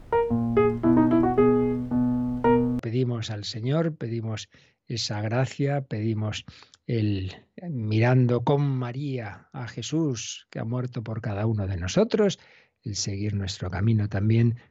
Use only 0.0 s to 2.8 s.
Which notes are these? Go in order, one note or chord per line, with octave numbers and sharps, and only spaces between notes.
A#4
A#2
G#4
B2 E4
D#4
E4
F#4
B2 G#4
B2
B2 A#4